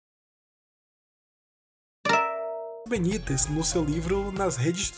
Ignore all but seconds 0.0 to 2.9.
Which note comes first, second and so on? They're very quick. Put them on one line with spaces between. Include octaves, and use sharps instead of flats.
D5 A#4 E5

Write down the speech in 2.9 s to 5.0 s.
Benites, no seu livro Nas Redes do